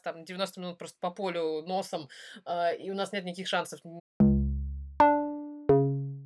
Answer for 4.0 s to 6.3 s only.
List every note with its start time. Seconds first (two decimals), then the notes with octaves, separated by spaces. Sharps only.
4.20 C#2
5.00 D4
5.69 C#3